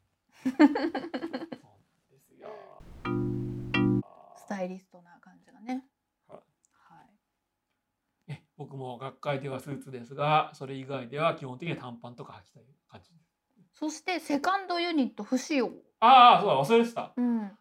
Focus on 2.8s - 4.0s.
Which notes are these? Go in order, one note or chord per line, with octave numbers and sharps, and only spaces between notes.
B2 G3 B3 D4 F4
B2 G3 B3 D4 F4